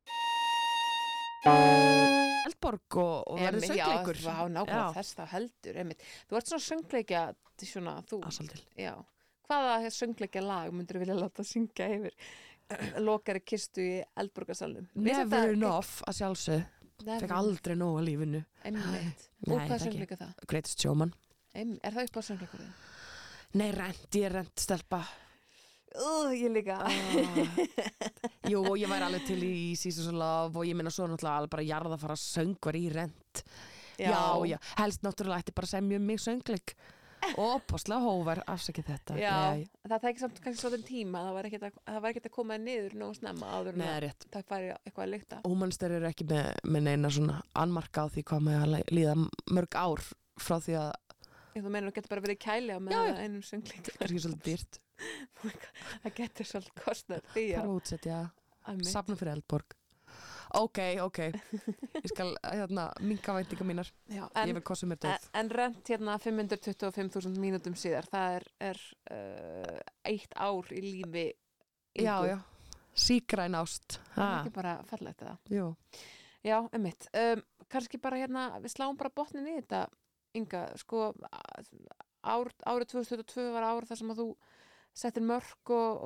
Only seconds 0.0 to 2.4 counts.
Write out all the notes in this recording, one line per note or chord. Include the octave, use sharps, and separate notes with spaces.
A#5
D3 C#4 F#5 G#5